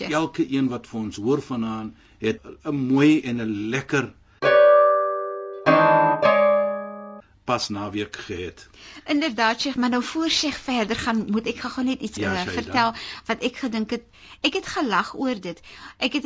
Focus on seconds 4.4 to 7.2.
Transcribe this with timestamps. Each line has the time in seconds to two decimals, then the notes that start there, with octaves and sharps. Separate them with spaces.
4.42 G4 B4 C#5 D5
5.66 D#3 E3 G#3 C4 D4 D#4
6.22 G#3 C#5 D5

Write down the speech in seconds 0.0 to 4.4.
hoop elke een wat vir ons hoor vanaand het 'n mooi en 'n lekker